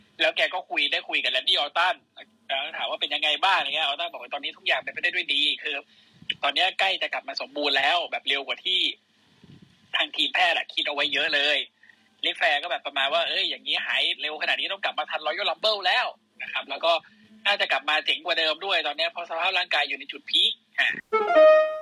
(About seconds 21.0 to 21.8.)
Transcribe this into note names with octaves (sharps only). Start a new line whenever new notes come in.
A4
G#4
F5
D#5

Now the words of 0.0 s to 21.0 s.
แล้วแกก็คุยได้คุยกับ Randy Orton แล้วถามว่าเป็นยังไงบ้างอะไรเงี้ย Orton บอกว่าตอนนี้ทุกอย่างเป็นไปได้ด้วยดี คือ ตอนนี้ใกล้จะกลับมาสมบูรณ์แล้ว แบบเร็วกว่าที่ทางทีมแพทย์อะคิดเอาไว้เยอะเลย Ric Flair ก็แบบประมาณว่าเอ้ยอย่างนี้หายเร็วขนาดนี้ต้องกลับมาทัน Royal Rumble แล้ว นะครับ แล้วก็ น่าจะกลับมาเจ๋งกว่าเดิมด้วยตอนนี้เพราะสภาพร่างกายอยู่ในจุด peak อะอืม